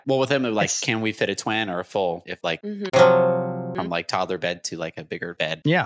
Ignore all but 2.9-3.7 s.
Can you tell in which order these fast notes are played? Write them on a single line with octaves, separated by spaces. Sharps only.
C3 F#3 F3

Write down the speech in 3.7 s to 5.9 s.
from like toddler bed to like a bigger bed, Yeah.